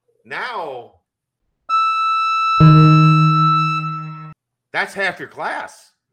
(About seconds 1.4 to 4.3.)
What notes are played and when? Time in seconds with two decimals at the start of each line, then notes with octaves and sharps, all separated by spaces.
1.69 E6
2.60 D#3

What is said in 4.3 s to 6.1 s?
that's half your class